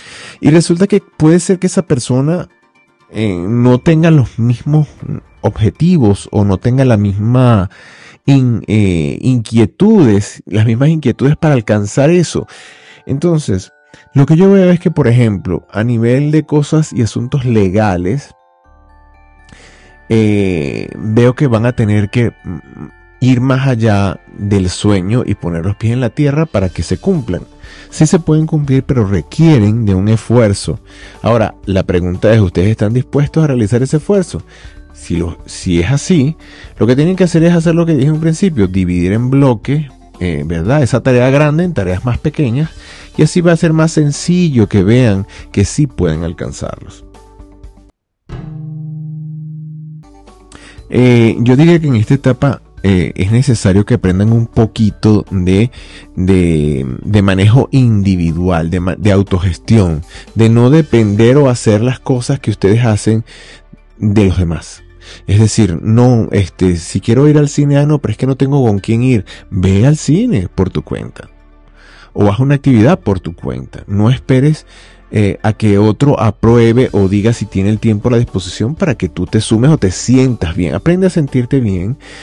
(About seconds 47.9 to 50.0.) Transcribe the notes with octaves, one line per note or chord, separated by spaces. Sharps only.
C3 D#3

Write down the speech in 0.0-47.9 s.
Y resulta que puede ser que esa persona eh, no tenga los mismos objetivos o no tenga la misma eh, inquietudes, las mismas inquietudes para alcanzar eso. Entonces, lo que yo veo es que, por ejemplo, a nivel de cosas y asuntos legales, eh, veo que van a tener que mm, ir más allá del sueño y poner los pies en la tierra para que se cumplan. Sí se pueden cumplir, pero requieren de un esfuerzo. Ahora, la pregunta es, ¿ustedes están dispuestos a realizar ese esfuerzo? Si, es así, lo que tienen que hacer es hacer lo que dije en principio, dividir en bloques, eh, ¿verdad? Esa tarea grande en tareas más pequeñas y así va a ser más sencillo que vean que sí pueden alcanzarlos.